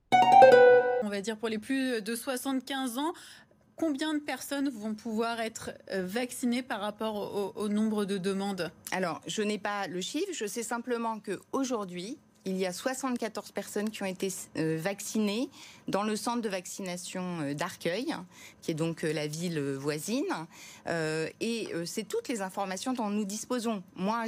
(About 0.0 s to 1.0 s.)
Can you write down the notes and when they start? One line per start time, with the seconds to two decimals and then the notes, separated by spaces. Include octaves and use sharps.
0.12 F#5
0.22 A#5
0.32 G5
0.42 C5
0.52 B4